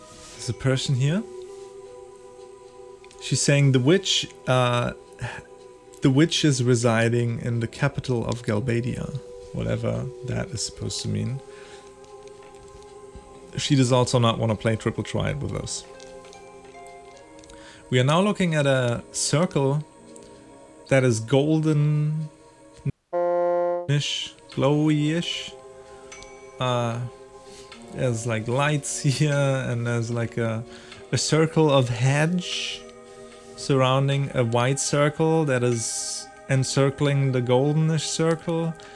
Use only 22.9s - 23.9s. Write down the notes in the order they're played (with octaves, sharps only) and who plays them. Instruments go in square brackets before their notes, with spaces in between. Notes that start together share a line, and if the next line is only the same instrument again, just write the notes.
[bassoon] F3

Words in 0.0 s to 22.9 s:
There's a person here. She's saying the witch, uh, the witch is residing in the capital of Galbadia, whatever that is supposed to mean. She does also not want to play Triple Triad with us. We are now looking at a circle that is golden-ish,